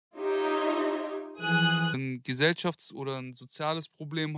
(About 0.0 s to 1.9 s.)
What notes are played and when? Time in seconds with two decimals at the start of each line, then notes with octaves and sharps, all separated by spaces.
0.15 D#4 F4 G4 C#5 D#5 E5
1.38 E3 F3 G#4 G#5 D#6 F#6